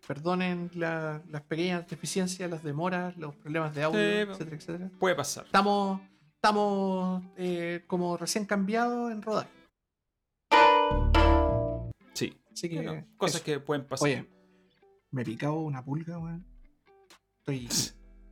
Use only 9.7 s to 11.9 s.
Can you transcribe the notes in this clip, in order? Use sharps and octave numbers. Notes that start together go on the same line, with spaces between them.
D4 A#4 B4
D1
A#3 D4 E4
A#1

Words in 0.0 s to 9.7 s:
Perdonen la- las pequeñas deficiencias, las demoras, los problemas de audio, etcétera, etcétera. Puede pasar. Estamos, estamos eh, como recién cambiados en rodaje.